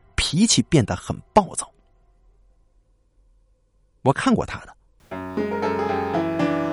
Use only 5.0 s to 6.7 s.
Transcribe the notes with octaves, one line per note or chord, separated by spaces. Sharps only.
F#2
G#3
A#4
F#2 A4
G#4
F#2 G4
E3 E4
E3 D4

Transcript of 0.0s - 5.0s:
脾气变得很暴躁。我看过他的，